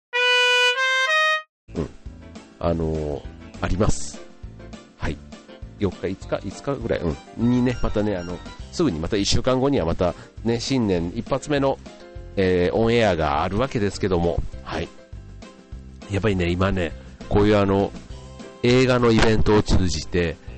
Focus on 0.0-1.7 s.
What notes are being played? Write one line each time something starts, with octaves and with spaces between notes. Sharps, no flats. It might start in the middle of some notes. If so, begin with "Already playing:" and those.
B4
C5
D#5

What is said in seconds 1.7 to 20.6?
うん。あのあります。はい。4日、5日、5日ぐらい、うん。にね、またね、あの、すぐにまた1週間後にはまたね、新年一発目の、えー、オンエアがあるわけですけども、はい。やっぱりね、今ね、こういうあの、映画のイベントを通じて、